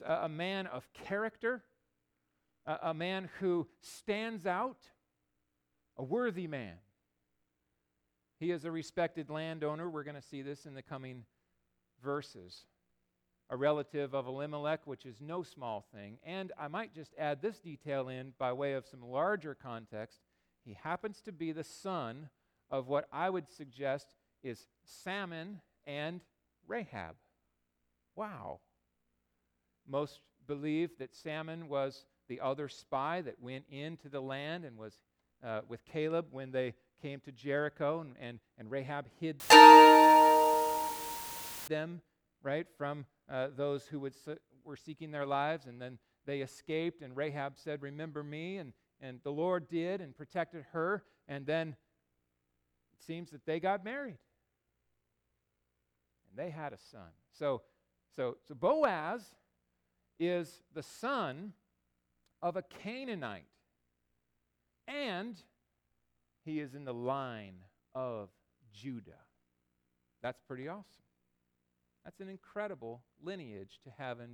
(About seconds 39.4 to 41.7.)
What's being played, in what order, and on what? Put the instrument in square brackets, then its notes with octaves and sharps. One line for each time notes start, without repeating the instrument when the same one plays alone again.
[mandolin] D#4 A#4 A5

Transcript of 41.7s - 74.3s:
them, right, from uh, those who would, were seeking their lives, and then they escaped, and Rahab said, Remember me, and, and the Lord did and protected her, and then it seems that they got married. And they had a son. So, so, so Boaz is the son of a Canaanite. And he is in the line of Judah. That's pretty awesome. That's an incredible lineage to have in